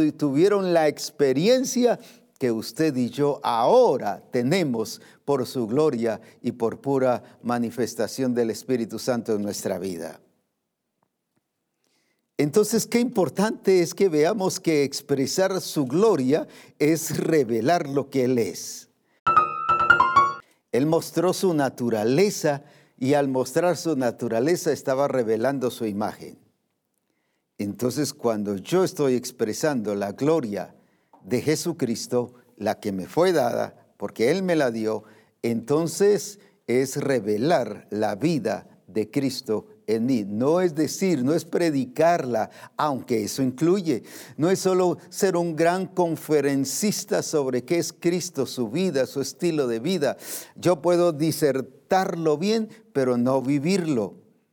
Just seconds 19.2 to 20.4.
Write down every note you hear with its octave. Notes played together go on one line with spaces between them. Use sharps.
E6
D#6
E6
E6
F6
C6
C#6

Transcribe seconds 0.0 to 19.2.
tuvieron la experiencia que usted y yo ahora tenemos por su gloria y por pura manifestación del Espíritu Santo en nuestra vida. Entonces, qué importante es que veamos que expresar su gloria es revelar lo que Él es.